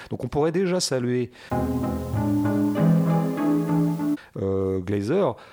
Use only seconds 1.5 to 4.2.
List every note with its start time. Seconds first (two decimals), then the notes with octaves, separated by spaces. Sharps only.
1.51 E2 B2 G#3 C4
1.82 E2 B2 G#3 C4
2.13 A2 G#3 D4
2.44 A2 G#3 D4
2.75 E3 G#3 C4 G#4 D5
3.06 E3 G#3 C4 G#4 D5
3.37 E3 A3 D4 G#4
3.68 E3 A3 D4 G#4
3.99 A3 D4